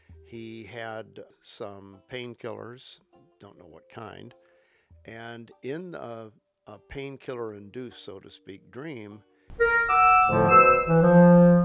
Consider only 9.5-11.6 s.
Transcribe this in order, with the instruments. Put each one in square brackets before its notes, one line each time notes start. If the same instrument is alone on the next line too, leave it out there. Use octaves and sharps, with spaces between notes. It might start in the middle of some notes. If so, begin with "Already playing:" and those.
[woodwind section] A#4
F#5 D6 E6
F2 A2 D3 F3 A3
B2 C5 E6
E3
F3